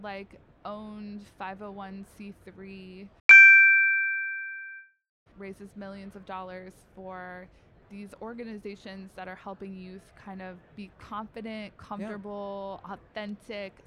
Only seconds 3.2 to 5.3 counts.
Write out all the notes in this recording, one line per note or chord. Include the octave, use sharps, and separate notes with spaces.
G6 D7